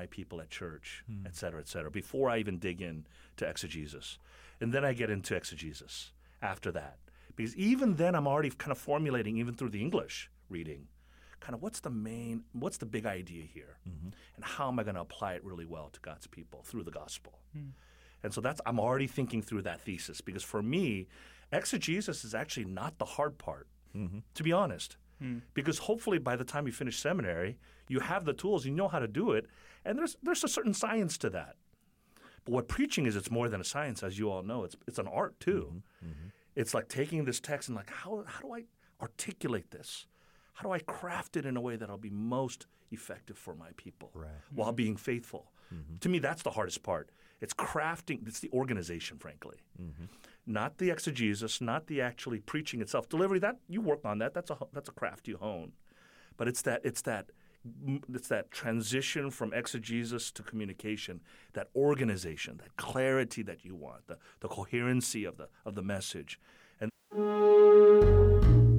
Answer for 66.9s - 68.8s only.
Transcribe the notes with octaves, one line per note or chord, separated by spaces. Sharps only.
G#3 G#4
F#1
A#1 D#4